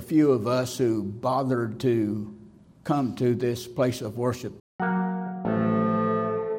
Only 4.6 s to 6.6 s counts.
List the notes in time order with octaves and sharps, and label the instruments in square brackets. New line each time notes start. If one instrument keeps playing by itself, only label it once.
[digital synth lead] F#3 [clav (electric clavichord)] A#3 F#5
[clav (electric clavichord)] A1 [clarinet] F3 [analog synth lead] A3